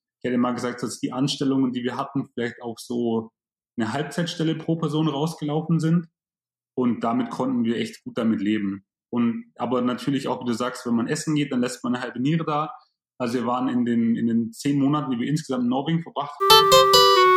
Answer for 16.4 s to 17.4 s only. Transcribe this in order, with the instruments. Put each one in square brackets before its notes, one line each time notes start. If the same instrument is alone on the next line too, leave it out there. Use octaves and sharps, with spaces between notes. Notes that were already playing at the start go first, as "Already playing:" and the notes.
Already playing: [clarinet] G4
[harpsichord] A4
C5
B4
[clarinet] F#4